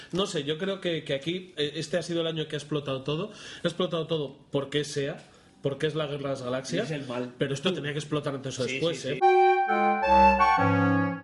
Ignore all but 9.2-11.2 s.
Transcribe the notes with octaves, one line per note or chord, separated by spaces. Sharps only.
F#4 G5
G#3 F4 A4 F#5 G5
C2 C#5 A5
F#5 G5 A5 C#6
G#2 E3 F3 C#4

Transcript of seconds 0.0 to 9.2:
No sé, yo creo que, que aquí eh, este ha sido el año que ha explotado todo. Ha explotado todo porque sea, porque es la guerra de las galaxias. Y es el mal. Pero esto tenía que explotar antes o Sí, después, sí, ¿eh?